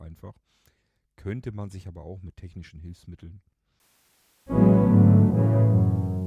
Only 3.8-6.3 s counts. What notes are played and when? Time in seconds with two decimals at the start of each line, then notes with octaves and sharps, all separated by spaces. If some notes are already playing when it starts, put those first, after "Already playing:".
4.51 A1 E3 F#3 G#3 B3 C#4
4.84 G#2 D3 F#3 A3
5.33 F#2 A2 C#3 E3
5.69 F#2